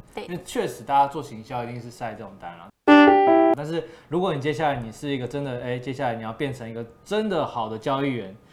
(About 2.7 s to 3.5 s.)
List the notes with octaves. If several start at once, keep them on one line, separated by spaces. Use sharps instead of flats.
D4 G4
G4
E4